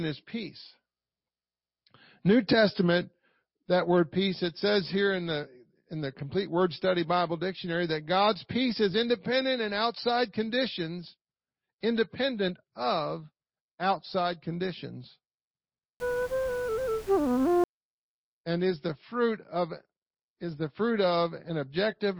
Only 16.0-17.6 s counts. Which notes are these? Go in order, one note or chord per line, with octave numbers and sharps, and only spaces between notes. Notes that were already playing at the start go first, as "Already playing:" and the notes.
Already playing: B4
C5
B4
A4
C5
A4
G4
D4
B3
C4
F4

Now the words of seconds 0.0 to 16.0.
is peace. New Testament, that word peace, it says here in the, in the complete word study Bible dictionary that God's peace is independent and outside conditions, independent of outside conditions